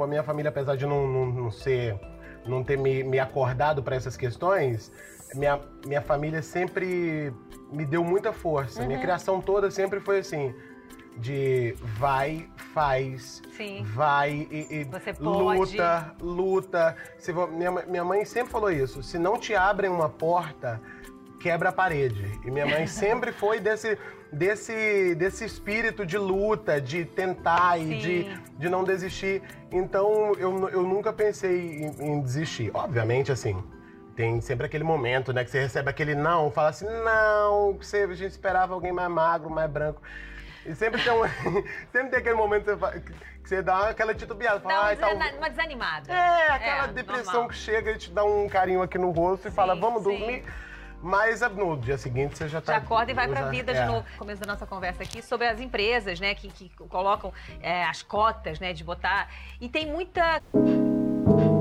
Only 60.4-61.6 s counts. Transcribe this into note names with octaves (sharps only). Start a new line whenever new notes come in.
C#3 G#3 B3 D#4
G#2 D#3 A3 E4 G#4